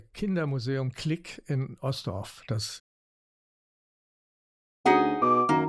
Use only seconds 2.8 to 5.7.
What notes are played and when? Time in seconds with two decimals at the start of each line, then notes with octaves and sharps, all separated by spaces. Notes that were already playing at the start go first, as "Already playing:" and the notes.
4.86 D2 C#4 D#4 F#4 G#4 F#5
5.22 B2 D6
5.49 F#2 D#3 A#3